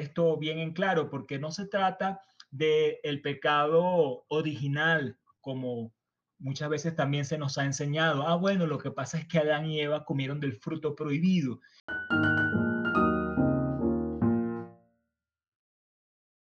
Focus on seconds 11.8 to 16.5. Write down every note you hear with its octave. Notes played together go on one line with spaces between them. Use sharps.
F#6
G#2 D#3 A#3 F6
F#6
F#6
A#2 F3 G#3
F6
D#2 D#3 F#3 A#3 D#4 D#6
D#2 C#3 F3 C4 D#4
D#2 D#3 A#3 C#4 F4
A#2 F3 A#3 F4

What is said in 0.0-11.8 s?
esto bien en claro, porque no se trata del el pecado original, como muchas veces también se nos ha enseñado. Ah, bueno, lo que pasa es que Adán y Eva comieron del fruto prohibido